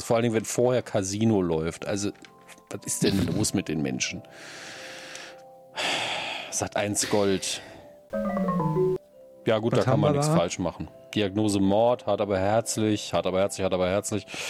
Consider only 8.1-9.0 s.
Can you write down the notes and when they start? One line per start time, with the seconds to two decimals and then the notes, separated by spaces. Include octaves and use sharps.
8.13 G#3 C#5
8.25 G3 F5
8.37 F#3
8.44 F3 A#4
8.60 D#3 D#4
8.76 F#4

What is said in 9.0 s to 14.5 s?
Ja, gut, was da kann man nichts da? falsch machen. Diagnose Mord, hart aber herzlich, hart aber herzlich, hart aber herzlich,